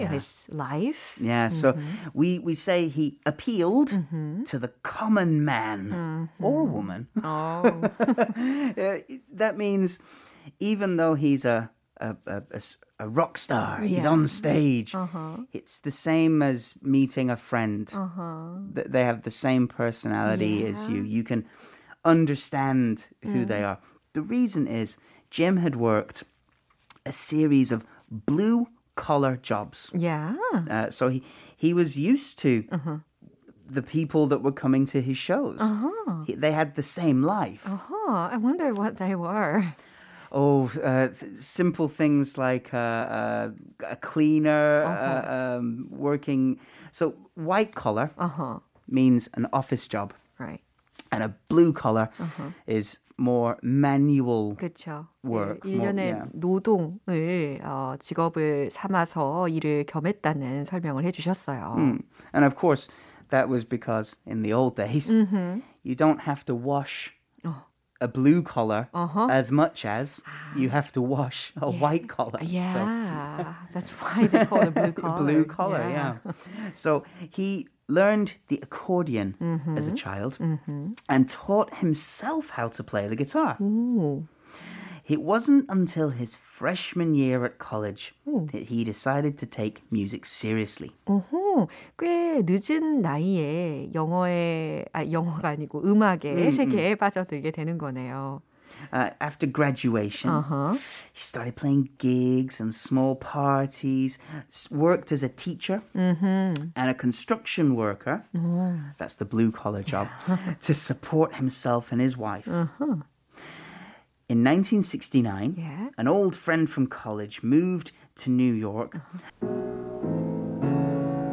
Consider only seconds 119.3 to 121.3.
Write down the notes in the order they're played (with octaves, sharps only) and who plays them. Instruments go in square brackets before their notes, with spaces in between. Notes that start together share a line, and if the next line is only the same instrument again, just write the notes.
[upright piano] B1 B2 G#3
G#2 E3 A3 C4
D2 C#3 E3 A3 C#4